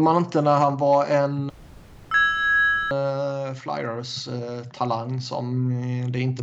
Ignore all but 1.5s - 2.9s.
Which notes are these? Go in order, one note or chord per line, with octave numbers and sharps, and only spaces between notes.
E6 G#6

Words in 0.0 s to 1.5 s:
man inte när han var en